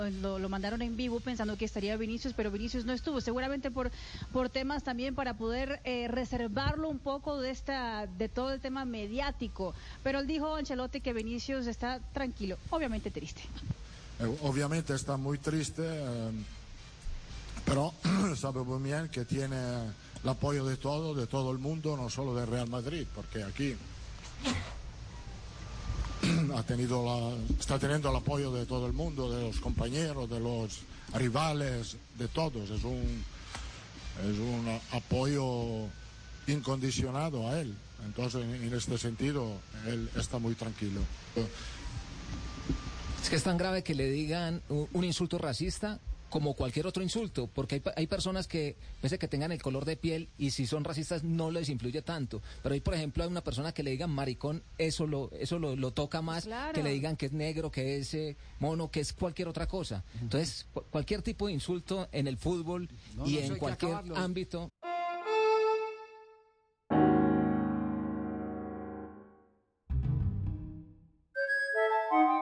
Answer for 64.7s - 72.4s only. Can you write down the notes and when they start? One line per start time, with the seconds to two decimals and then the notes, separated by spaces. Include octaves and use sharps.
64.84 F4
65.25 A4
66.90 D#2 G#2 D#3 C#4 F#4 F#5
69.90 C#2 C3
70.03 E2 D#3
70.20 G2 E3
70.43 E3 D#4
71.35 C#5 G6
71.49 G#6
71.74 A4 E5
71.90 A5
72.10 D#4 F#5 C6
72.26 G5